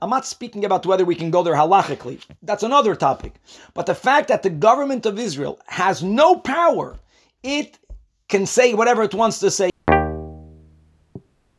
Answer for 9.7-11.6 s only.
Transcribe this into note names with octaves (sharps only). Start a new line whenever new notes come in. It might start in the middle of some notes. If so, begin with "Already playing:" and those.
D#2 G4